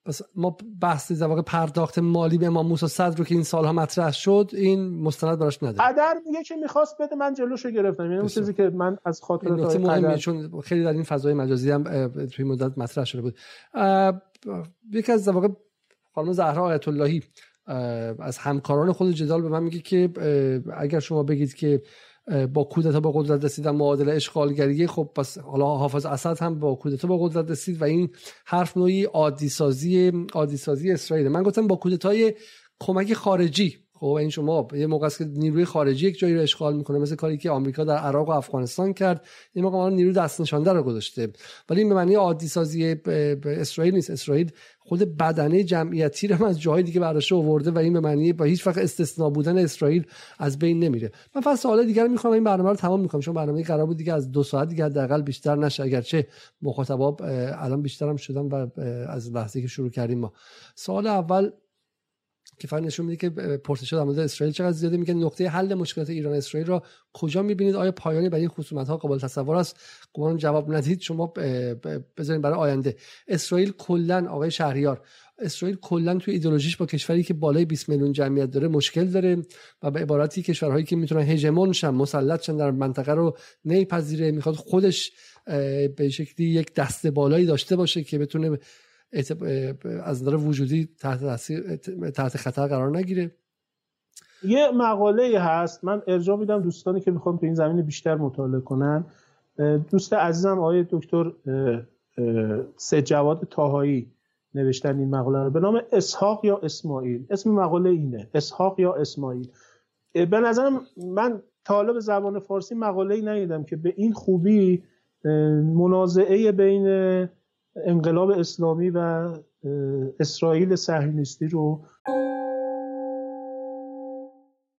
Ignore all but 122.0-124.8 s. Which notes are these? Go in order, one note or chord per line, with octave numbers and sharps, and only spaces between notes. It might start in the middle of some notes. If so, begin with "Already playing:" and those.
C#4 C5 G5 G#5